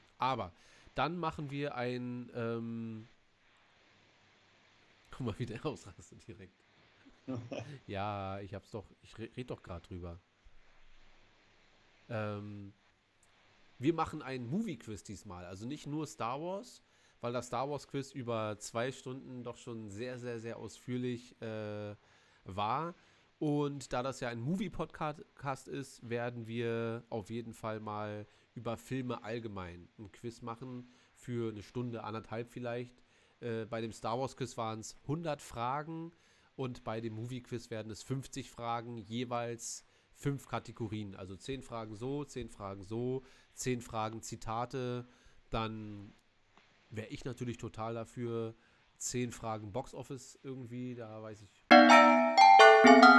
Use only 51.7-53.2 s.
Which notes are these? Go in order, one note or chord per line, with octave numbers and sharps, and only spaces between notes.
B3 D#4 D5 F5 F#5
E5 G#5 A#5 E6 A#6 D7
G5 A5
A4 E5 C#6 F#6 C7
B3 C4 G#4 F5 G#5
F#5 D#6 F6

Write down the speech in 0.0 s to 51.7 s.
Aber dann machen wir ein, ähm, guck mal, wie der ausrastet direkt. ja, ich hab's doch, ich rede doch gerade drüber. Ähm, wir machen einen Movie-Quiz diesmal. Also nicht nur Star Wars, weil das Star Wars-Quiz über zwei Stunden doch schon sehr, sehr, sehr ausführlich äh, war. Und da das ja ein Movie-Podcast ist, werden wir auf jeden Fall mal über Filme allgemein ein Quiz machen. Für eine Stunde, anderthalb vielleicht. Äh, bei dem Star Wars-Quiz waren es 100 Fragen und bei dem Movie-Quiz werden es 50 Fragen, jeweils fünf Kategorien. Also zehn Fragen so, zehn Fragen so, zehn Fragen Zitate. Dann wäre ich natürlich total dafür. Zehn Fragen Box Office irgendwie, da weiß ich